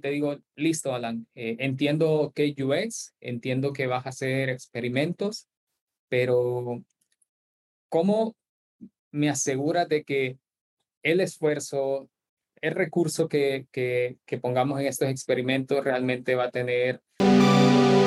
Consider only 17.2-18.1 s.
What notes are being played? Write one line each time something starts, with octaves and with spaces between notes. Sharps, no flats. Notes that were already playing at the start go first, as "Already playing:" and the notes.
Already playing: C#3 G3 B3
D6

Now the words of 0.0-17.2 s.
te digo, listo, Alan, eh, entiendo que UX, entiendo que vas a hacer experimentos, pero ¿cómo me aseguras de que el esfuerzo, el recurso que, que, pongamos en estos experimentos realmente va a tener